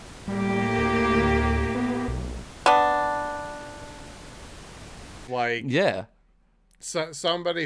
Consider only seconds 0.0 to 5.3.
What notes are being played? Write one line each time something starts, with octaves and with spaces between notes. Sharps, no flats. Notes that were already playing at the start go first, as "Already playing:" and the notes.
A2 G3 A#3 G4
D2
B3
B1
B3 D4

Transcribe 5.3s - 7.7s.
like yeah, so, somebody